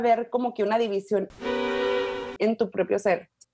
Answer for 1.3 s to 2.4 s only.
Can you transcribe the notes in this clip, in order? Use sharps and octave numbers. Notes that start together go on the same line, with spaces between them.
B3 C#4 G4 A#4 B4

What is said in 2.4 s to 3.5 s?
en tu propio ser,